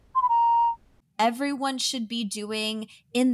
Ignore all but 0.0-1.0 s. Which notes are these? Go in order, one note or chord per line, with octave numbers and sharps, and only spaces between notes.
C6
B5
A#5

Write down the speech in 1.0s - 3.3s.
everyone should be doing in